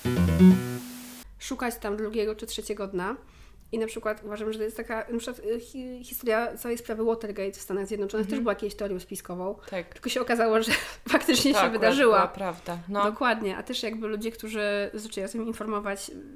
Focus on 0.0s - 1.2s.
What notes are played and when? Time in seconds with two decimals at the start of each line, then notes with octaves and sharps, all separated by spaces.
0.05 B2
0.16 F2
0.28 E2
0.39 F#3
0.50 B2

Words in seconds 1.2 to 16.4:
szukać tam drugiego czy trzeciego dna. I na przykład uważam, że to jest taka na przykład, y, hi, historia całej sprawy Watergate w Stanach Zjednoczonych -hmm. też była jakąś teorią spiskową. Tak. Tylko się okazało, że faktycznie tak, się wydarzyła. Była prawda. No. Dokładnie. A też jakby ludzie, którzy zaczęli o tym informować,